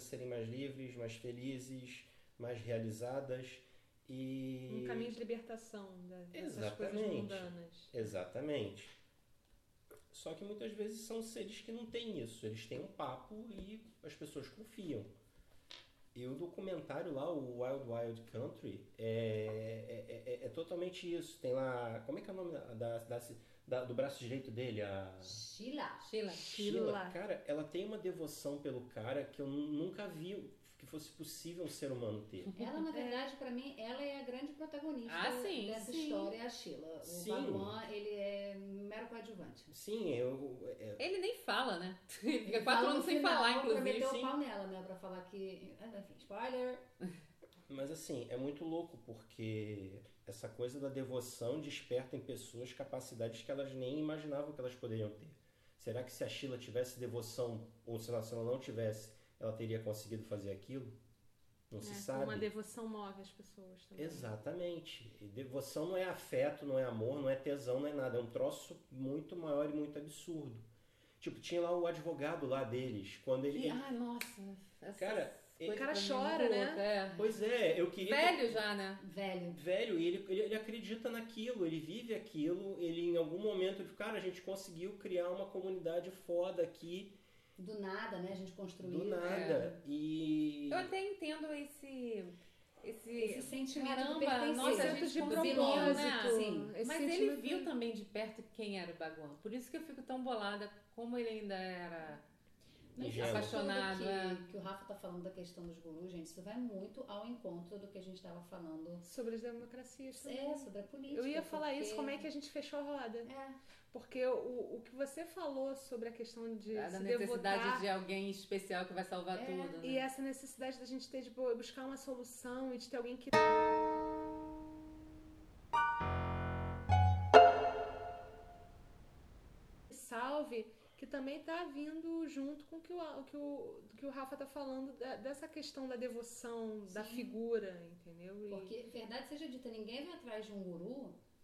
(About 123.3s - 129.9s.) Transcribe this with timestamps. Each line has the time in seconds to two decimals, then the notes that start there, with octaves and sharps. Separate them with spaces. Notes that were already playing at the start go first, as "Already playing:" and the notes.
123.33 D#4 A4
125.73 A#5 D6 F#6
126.00 F1
126.89 F#2 F#5 G#5
127.34 A4 C5 F5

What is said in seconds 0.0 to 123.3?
serem mais livres, mais felizes, mais realizadas e... Um caminho de libertação da- dessas coisas Exatamente. mundanas. Exatamente. Só que muitas vezes são seres que não têm isso. Eles têm um papo e as pessoas confiam. E o documentário lá, o Wild Wild Country, é, é, é, é totalmente isso. Tem lá. Como é que é o nome da, da, da- do braço direito dele? A Sheila. Sheila. Sheila. Cara, ela tem uma devoção pelo cara que eu nu- nunca vi que fosse possível um ser humano ter. Ela, na verdade, pra mim, ela é a grande protagonista Ah, sim, dessa sim. história, é a Sheila. O Sim. Baguan, ele é mero coadjuvante. Sim, eu. é- Ele nem fala, né? Fica Ele quatro fala anos no sem final falar, inclusive. meter sim. o pau nela, né? Pra falar que... Enfim, spoiler. Mas assim, é muito louco porque essa coisa da devoção desperta em pessoas capacidades que elas nem imaginavam que elas poderiam ter. Será que se a Sheila tivesse devoção, ou se ela não tivesse, ela teria conseguido fazer aquilo? Não se É, sabe. Uma devoção move as pessoas também. Exatamente. E devoção não é afeto, não é amor, não é tesão, não é nada. É um troço muito maior e muito absurdo. Tipo, tinha lá o advogado lá deles, quando ele. E, ai, nossa. Cara, o cara mim chora, né? é. Pois é, eu queria. Velho já, né? Velho. velho e ele, ele, ele acredita naquilo, ele vive aquilo, ele em algum momento, ele, cara, a gente conseguiu criar uma comunidade foda aqui Do nada, né? A gente construiu. do nada. E Eu até entendo esse. Esse, Esse sentimento de Caramba, pertencer. nossa, a gente de comprou, né? propósito. Sim. Mas ele viu também de perto quem era o Baguan. Por isso que eu fico tão bolada como ele ainda era. Apaixonado, é. que, que o Rafa tá falando da questão dos gurus, gente, isso vai muito ao encontro do que a gente estava falando. Sobre as democracias também. É, sobre a política. Eu ia falar porque- isso, como é que a gente fechou a roda. É, Porque o, o que você falou sobre a questão de Da se necessidade devotar de alguém especial que vai salvar É, tudo. Né? E essa necessidade da gente ter de buscar uma solução e de ter alguém que